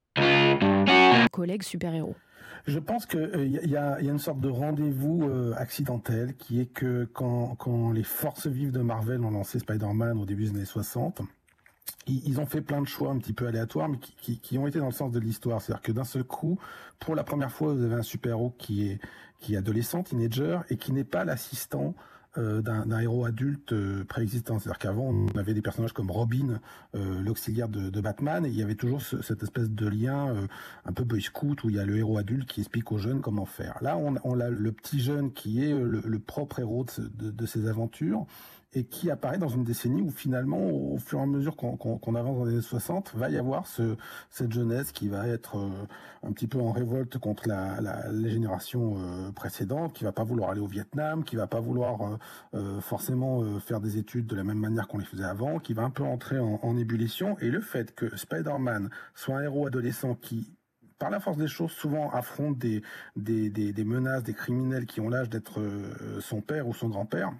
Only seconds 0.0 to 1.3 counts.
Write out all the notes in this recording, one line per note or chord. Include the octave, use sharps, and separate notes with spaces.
C#2 F4
G2
C#4 F#4
B2 A#3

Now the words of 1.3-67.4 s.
collègues super-héros? Je pense qu'il euh, y, a, y, a, une sorte de rendez-vous euh, accidentel qui est que quand, quand, les forces vives de Marvel ont lancé Spider-Man au début des années 60, ils, ils, ont fait plein de choix un petit peu aléatoires, mais qui, qui, qui ont été dans le sens de l'histoire. C'est-à-dire que d'un seul coup, pour la première fois, vous avez un super-héros qui est, qui est adolescent, teenager, et qui n'est pas l'assistant euh, d'un héros adulte euh, préexistant. C'est-à-dire qu'avant, on avait des personnages comme Robin, euh, l'auxiliaire de, de, Batman, et il y avait toujours ce, cette espèce de lien euh, un peu boy scout où il y a le héros adulte qui explique aux jeunes comment faire. Là, on, on a le petit jeune qui est le, le propre héros de, de, de, ses aventures et qui apparaît dans une décennie où finalement, au fur et à mesure qu'on qu qu avance dans les années 60, va y avoir ce, cette jeunesse qui va être euh, un petit peu en révolte contre la, la, les générations euh, précédentes, qui va pas vouloir aller au Vietnam, qui va pas vouloir euh, forcément faire des études de la même manière qu'on les faisait avant, qui va un peu entrer en, ébullition. Et le fait que Spider-Man soit un héros adolescent qui par la force des choses, souvent affronte des menaces, des criminels qui ont l'âge d'être son père ou son grand-père,